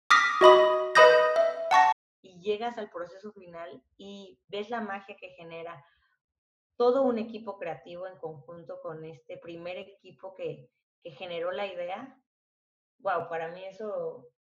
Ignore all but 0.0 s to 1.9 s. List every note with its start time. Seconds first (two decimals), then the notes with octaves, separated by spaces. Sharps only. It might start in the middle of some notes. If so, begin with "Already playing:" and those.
0.10 D6 D#6 F6 A#6 B6
0.41 F#4 D#5 B5 D#6
0.95 B4 D#5 B5 D#6 G6 A#6
1.36 E5
1.71 F#5 A5 C#6 A#6